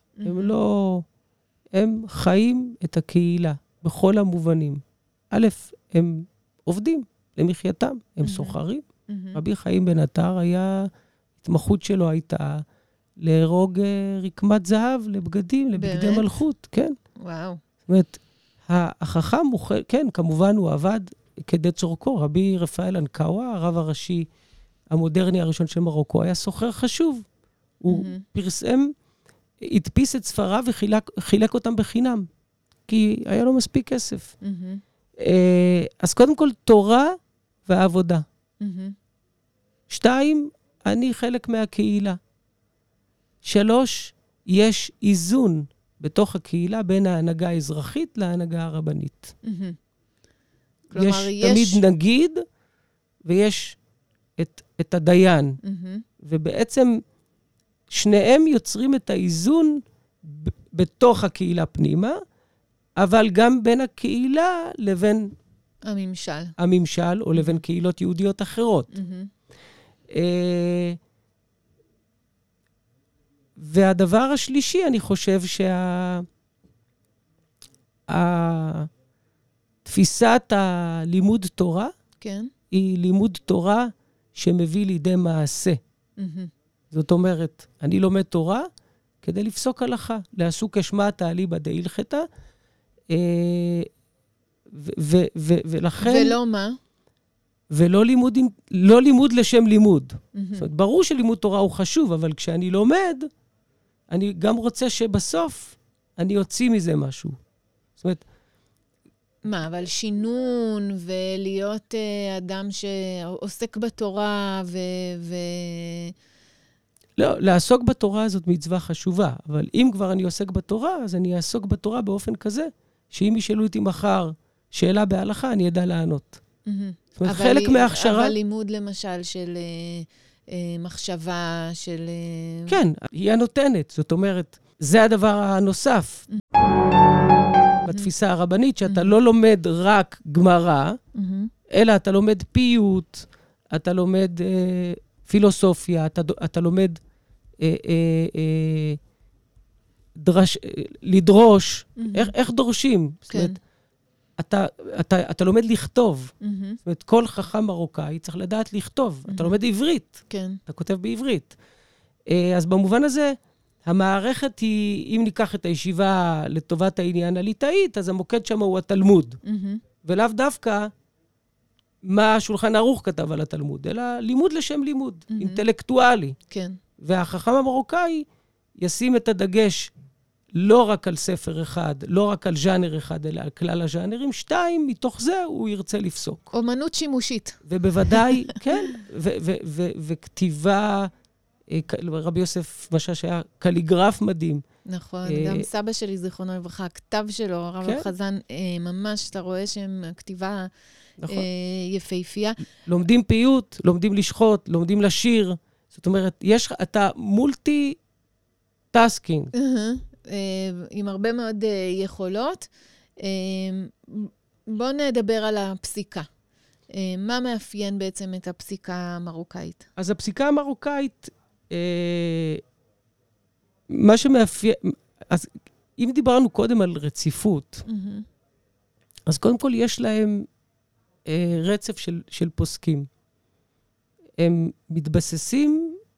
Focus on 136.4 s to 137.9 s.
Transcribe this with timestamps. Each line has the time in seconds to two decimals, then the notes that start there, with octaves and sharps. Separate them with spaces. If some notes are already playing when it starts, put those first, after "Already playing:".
136.54 G1 G2 D3 F#3 G#5
136.92 A5
137.29 G#5
137.54 G5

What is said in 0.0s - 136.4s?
הם לא... הם חיים את הקהילה בכל המובנים. א', הם עובדים למחייתם, הם סוחרים. מהמם. רבי חיים בן עטר היה, התמחות שלו הייתה לארוג אה, רקמת זהב לבגדים, לבגדי באמת? מלכות, כן. וואו. זאת אומרת, החכם הוא, כן, כמובן הוא עבד כדי צורכו. רבי רפאל אנקאווה, הרב הראשי המודרני הראשון של מרוקו, היה סוחר חשוב. הוא מהמם. פרסם, הדפיס את ספריו וחילק חילק אותם בחינם, כי היה לו מספיק כסף. מהמם. אה, אז קודם כל, תורה ועבודה. מהמם. שתיים, אני חלק מהקהילה. שלוש, יש איזון בתוך הקהילה בין ההנהגה האזרחית להנהגה הרבנית. מהמם. יש כלומר, יש... תמיד נגיד ויש את, את הדיין. מהמם. ובעצם שניהם יוצרים את האיזון ב- בתוך הקהילה פנימה, אבל גם בין הקהילה לבין הממשל. הממשל או לבין קהילות יהודיות אחרות. מהמם. אה, והדבר השלישי, אני חושב שה... תפיסת הלימוד תורה כן. היא לימוד תורה שמביא לידי מעשה. מהמם. זאת אומרת, אני לומד תורה כדי לפסוק הלכה. לעשו כשמע תעליבא דהילכתא. אה, ו- ו- ו- ולכן... ולא מה? ולא לימוד, עם- לא לימוד לשם לימוד. מהמם. זאת אומרת, ברור שלימוד תורה הוא חשוב, אבל כשאני לומד, אני גם רוצה שבסוף אני אוציא מזה משהו. זאת אומרת, מה, אבל שינון ולהיות אה, אדם שעוסק בתורה ו... ו... לא, לעסוק בתורה זאת מצווה חשובה, אבל אם כבר אני עוסק בתורה, אז אני אעסוק בתורה באופן כזה, שאם ישאלו אותי מחר שאלה בהלכה, אני אדע לענות. מהמם. זאת אומרת, חלק לי- מההכשרה... אבל לימוד למשל של אה, אה, מחשבה, של... אה, כן, היא הנותנת. זאת אומרת, זה הדבר הנוסף מהמם.